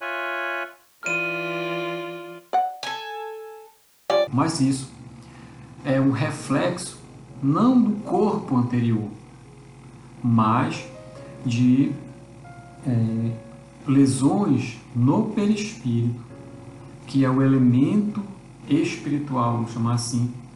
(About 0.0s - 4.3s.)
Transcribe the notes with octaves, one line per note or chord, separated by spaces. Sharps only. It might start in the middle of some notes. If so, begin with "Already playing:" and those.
F4 C#5 E5 G#5 F#6
E3 F4 D5 F6 D#7
D5 F#5
A4 G#5
F3 G3 C#4 D5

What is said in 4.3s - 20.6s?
Mas isso é um reflexo não do corpo anterior, mas de é, lesões no perispírito, que é o elemento espiritual, vamos chamar assim,